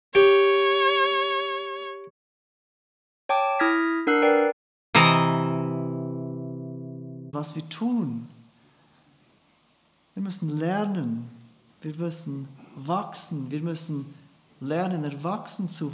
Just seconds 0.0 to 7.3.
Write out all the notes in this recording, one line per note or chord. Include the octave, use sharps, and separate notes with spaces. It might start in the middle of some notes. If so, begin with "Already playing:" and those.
G4 C#5
C#5 G5 A5 D6
E4 D#6 F6 G#6 A#6 B6
D4 A#4 F#5 E6 F#6 C7
A#4 B4 D5 G5
C3 E3 E4 D#5 A#5